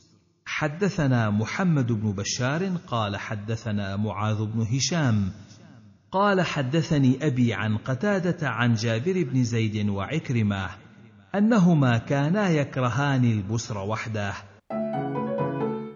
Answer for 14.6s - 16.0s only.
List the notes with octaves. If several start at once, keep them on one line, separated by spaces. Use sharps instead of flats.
D2 E5
C#3 E3 F#5
D2 B4
C#5
C#3 E3 B4
D2 A4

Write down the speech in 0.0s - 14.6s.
حدثنا محمد بن بشار قال حدثنا معاذ بن هشام قال حدثني أبي عن قتادة عن جابر بن زيد وعكرمة أنهما كانا يكرهان البسر وحده